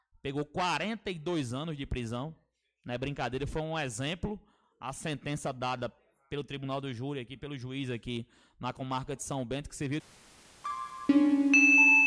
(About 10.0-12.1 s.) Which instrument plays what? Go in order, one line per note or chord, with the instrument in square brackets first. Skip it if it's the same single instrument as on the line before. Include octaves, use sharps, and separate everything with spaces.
[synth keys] C6 D6 G#6
C#4 D4
[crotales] E7
[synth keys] A5